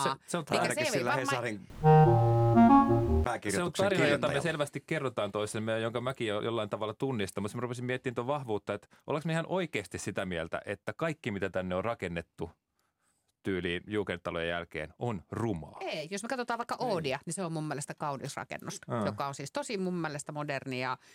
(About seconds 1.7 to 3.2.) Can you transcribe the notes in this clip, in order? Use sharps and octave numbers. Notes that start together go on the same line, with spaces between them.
D#3
A#2
A#3
C#4
A#2
D#2